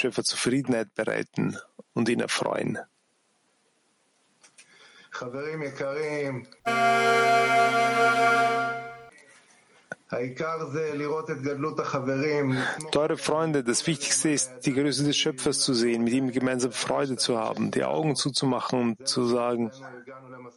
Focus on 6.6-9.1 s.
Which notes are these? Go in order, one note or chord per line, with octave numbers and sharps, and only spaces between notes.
C3 A#3 F5